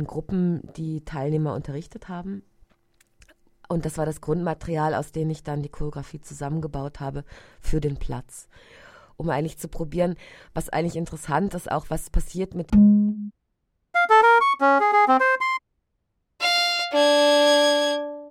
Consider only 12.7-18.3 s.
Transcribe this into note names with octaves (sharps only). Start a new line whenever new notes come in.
G#3
F5
A4
A#4
C#6
C#4
G#4
G#4
C4
C5
C6
F5
D4 G#6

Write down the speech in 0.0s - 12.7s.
Gruppen die Teilnehmer unterrichtet haben und das war das Grundmaterial, aus dem ich dann die Choreografie zusammengebaut habe für den Platz. Um eigentlich zu probieren, was eigentlich interessant ist, auch was passiert mit